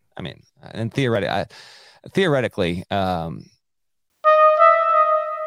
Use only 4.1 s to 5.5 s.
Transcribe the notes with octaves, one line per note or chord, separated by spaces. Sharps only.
D#5
E5
D#5